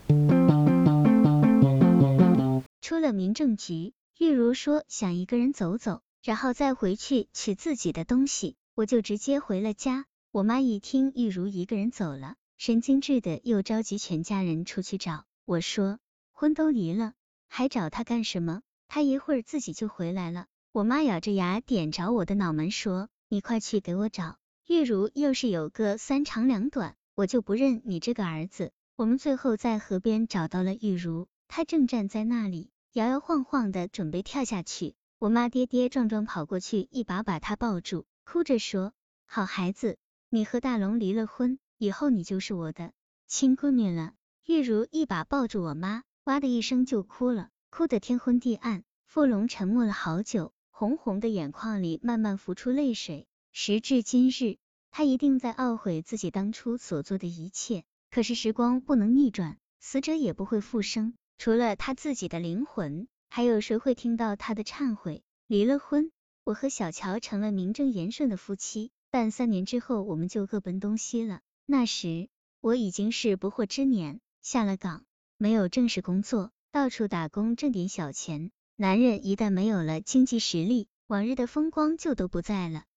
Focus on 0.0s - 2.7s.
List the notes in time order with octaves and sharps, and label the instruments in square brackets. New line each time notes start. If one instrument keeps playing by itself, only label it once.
[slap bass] D3
F3 C4
D3
F3 C4
D3
A3 C4
D3
A3 C4
C3
F3 A3 C4
C3
F3 A3 C4
C3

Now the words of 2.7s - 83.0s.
出了民政局，玉茹说想一个人走走，然后再回去取自己的东西，我就直接回了家。我妈一听玉茹一个人走了，神经质的又召集全家人出去找。我说婚都离了，还找他干什么？他一会儿自己就回来了。我妈咬着牙点着我的脑门说：“你快去给我找。”玉茹又是有个三长两短，我就不认你这个儿子。我们最后在河边找到了玉茹，她正站在那里，摇摇晃晃的准备跳下去。我妈跌跌撞撞跑过去，一把把她抱住，哭着说：“好孩子，你和大龙离了婚，以后你就是我的亲闺女了。”玉茹一把抱住我妈，哇的一声就哭了，哭得天昏地暗。傅龙沉默了好久，红红的眼眶里慢慢浮出泪水。时至今日，他一定在懊悔自己当初所做的一切。可是时光不能逆转，死者也不会复生，除了他自己的灵魂，还有谁会听到他的忏悔？离了婚，我和小乔成了名正言顺的夫妻，但三年之后我们就各奔东西了。那时我已经是不惑之年，下了岗，没有正式工作，到处打工挣点小钱。男人一旦没有了经济实力，往日的风光就都不在了。